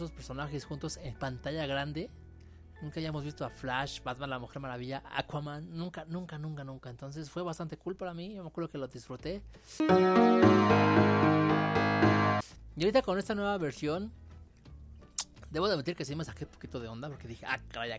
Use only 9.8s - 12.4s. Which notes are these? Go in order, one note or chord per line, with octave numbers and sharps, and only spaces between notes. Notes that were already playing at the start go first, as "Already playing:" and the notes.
Already playing: D#4
F#3
A#3
G#2
G#1
G#2
D#3
G#1
G#1
G#2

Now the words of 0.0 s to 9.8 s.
esos personajes juntos en pantalla grande. Nunca habíamos visto a Flash, Batman, la Mujer Maravilla, Aquaman, nunca, nunca, nunca, nunca. Entonces fue bastante cool para mí, yo me acuerdo que lo disfruté.